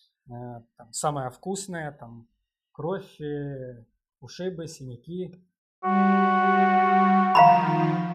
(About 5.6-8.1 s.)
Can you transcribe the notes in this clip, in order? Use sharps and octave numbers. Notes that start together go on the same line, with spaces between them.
G3 F#4
D#3 F3 F5 A#5 B5